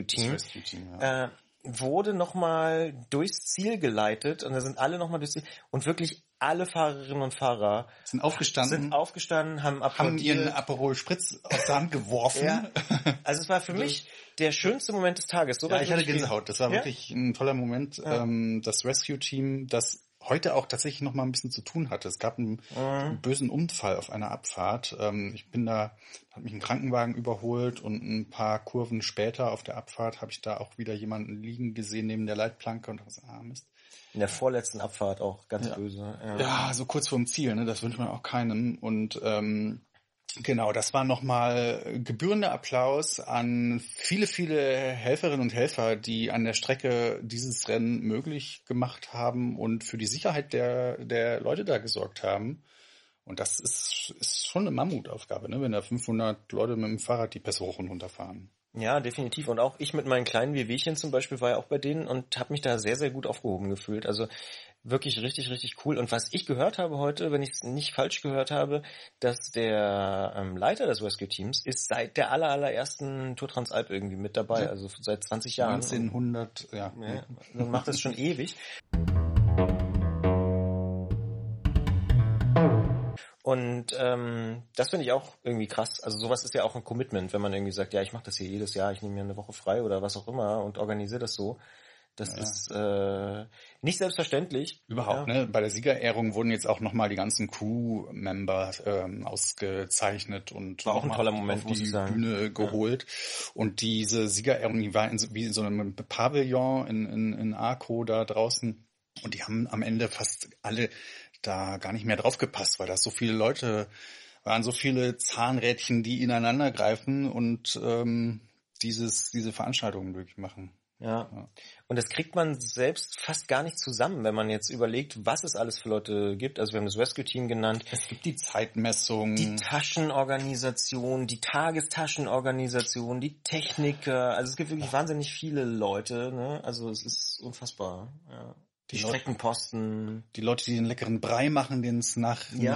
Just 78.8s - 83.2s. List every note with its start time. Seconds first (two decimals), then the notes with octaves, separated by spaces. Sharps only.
78.93 E2
79.08 F#2
79.15 E2
79.36 A2
79.47 E2
79.58 F#2
79.69 F#2
79.79 F#2
79.94 F#2
80.01 E2
80.23 F#2
81.11 A2
81.65 D3
81.75 D3
81.87 F#2
82.09 B2
82.19 A2
82.41 B2
82.56 E3
82.70 A2
82.84 B2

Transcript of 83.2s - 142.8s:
Und ähm, das finde ich auch irgendwie krass. Also sowas ist ja auch ein Commitment, wenn man irgendwie sagt, ja, ich mache das hier jedes Jahr, ich nehme mir eine Woche frei oder was auch immer und organisiere das so. Das ja. ist äh, nicht selbstverständlich. Überhaupt, ja. ne? Bei der Siegerehrung wurden jetzt auch nochmal die ganzen Crew-Member ähm, ausgezeichnet und war auch ein toller Moment, auf die Bühne geholt. Ja. Und diese Siegerehrung, die war in, wie in so einem Pavillon in, in, in Arco da draußen. Und die haben am Ende fast alle da gar nicht mehr drauf gepasst, weil da so viele Leute waren, so viele Zahnrädchen, die ineinander greifen und ähm, dieses, diese Veranstaltungen durchmachen. Ja. Und das kriegt man selbst fast gar nicht zusammen, wenn man jetzt überlegt, was es alles für Leute gibt. Also wir haben das Rescue Team genannt. Es gibt die Zeitmessung. Die Taschenorganisation, die Tagestaschenorganisation, die Techniker. Also es gibt wirklich wahnsinnig viele Leute. Ne? Also es ist unfassbar. Ja. Die, die Streckenposten. Die Leute, die den leckeren Brei machen, den es nach dem ja.